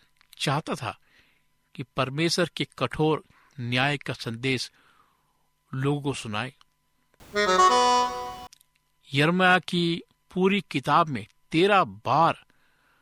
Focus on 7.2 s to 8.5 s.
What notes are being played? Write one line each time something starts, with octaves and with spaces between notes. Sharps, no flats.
G#3
F#3
F#4
B3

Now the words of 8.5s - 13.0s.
यर्मया की पूरी किताब में तेरह बार